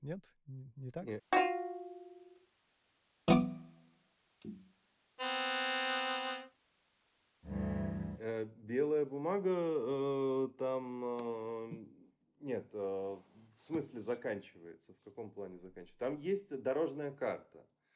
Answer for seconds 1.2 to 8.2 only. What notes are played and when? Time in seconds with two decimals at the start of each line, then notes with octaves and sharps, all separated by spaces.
1.33 F4 F#4
3.28 E3 B3 D6
5.20 B3 C4
7.47 D2 G2 E3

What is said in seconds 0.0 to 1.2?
Нет? Не, так? Не,